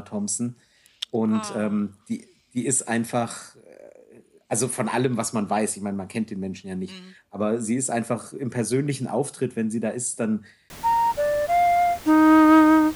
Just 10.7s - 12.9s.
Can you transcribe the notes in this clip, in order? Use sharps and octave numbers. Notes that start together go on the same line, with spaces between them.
A#5
D5
F5
D#4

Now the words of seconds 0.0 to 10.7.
Thompson. Und ähm, die, die ist einfach, äh, also von allem, was man weiß, ich meine, man kennt den Menschen ja nicht, aber sie ist einfach im persönlichen Auftritt, wenn sie da ist, dann